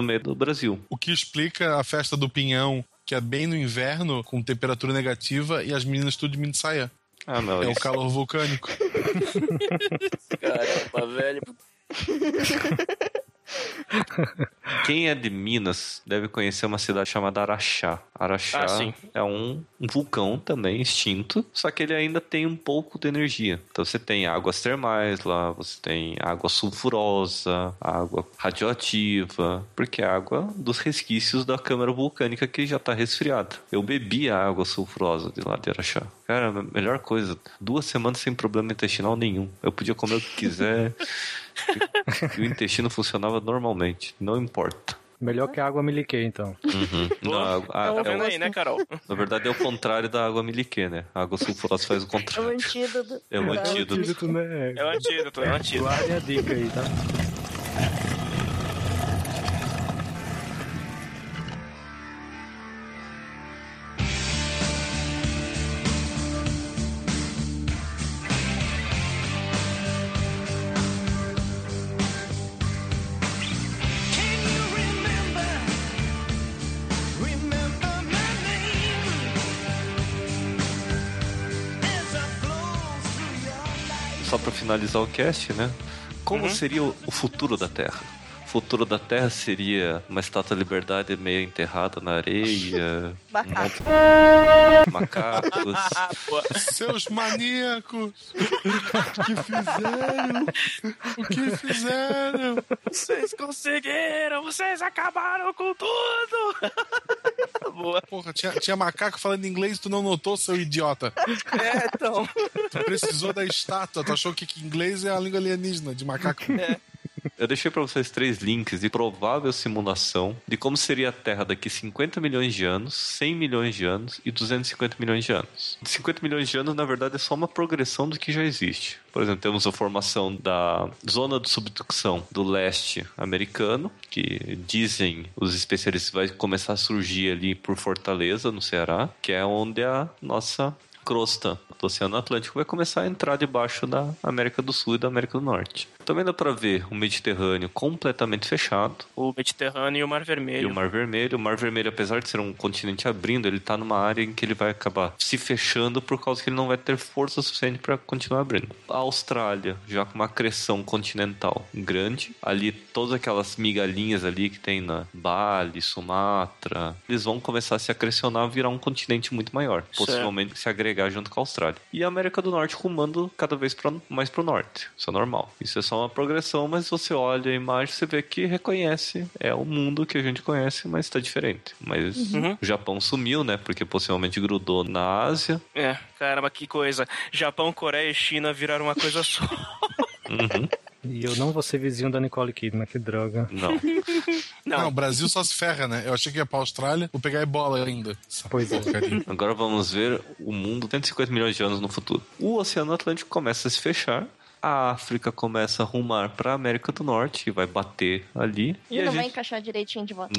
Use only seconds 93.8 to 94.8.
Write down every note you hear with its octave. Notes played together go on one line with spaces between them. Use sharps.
D#4
D#4